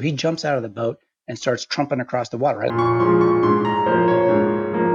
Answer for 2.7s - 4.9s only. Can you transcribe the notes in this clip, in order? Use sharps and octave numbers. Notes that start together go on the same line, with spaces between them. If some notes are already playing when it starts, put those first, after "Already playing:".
Already playing: A#2 F3 C6
C#6
F3 G#3 C6
C#6
G#2 C6
A#5
F3 A#3 C5
C#5
G#2
F3 A#3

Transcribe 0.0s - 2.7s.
he jumps out of the boat and starts trumping across the water, right?